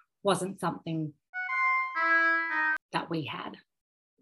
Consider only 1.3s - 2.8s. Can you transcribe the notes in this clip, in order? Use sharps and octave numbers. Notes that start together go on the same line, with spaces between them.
F#5
C6
E4
D#4